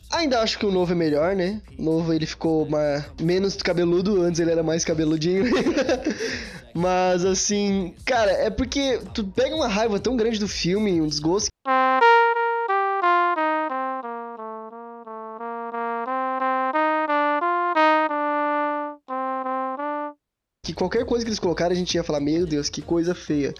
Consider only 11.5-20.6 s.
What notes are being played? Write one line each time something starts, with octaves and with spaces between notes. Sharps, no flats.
C4
A#4
A#4
G4
F4
D#4
C4
A#3
A3
A#3
A3
A#3
A#3
C4
C4
D#4
D4
F4
D#4
D4
C4
C4
D4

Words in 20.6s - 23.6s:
que qualquer coisa que eles colocaram a gente ia falar, meu Deus, que coisa feia.